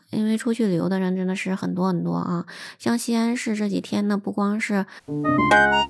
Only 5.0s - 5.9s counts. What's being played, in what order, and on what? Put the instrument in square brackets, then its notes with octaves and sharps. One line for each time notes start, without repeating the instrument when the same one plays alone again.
[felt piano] D3
[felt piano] C3 D4 [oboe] D#5
[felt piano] C#2 [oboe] C6
[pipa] G#3 [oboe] F#5 [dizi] G6
[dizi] A#5